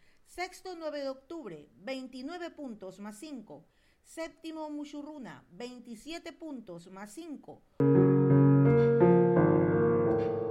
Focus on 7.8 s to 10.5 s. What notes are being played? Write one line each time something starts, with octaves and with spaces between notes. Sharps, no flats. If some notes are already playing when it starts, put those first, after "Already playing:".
Already playing: C#3 A#3
F#3
C#3
A#3
F3
G#1
A#3
A2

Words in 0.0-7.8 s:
Sexto, 9 de octubre, 29 puntos más 5. Séptimo, Muchurruna, 27 puntos más 5.